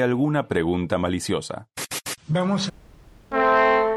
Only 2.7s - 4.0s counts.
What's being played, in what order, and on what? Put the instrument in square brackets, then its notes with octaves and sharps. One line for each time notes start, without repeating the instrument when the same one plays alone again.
[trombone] A3 [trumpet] C4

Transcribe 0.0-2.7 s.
alguna pregunta maliciosa. Vamos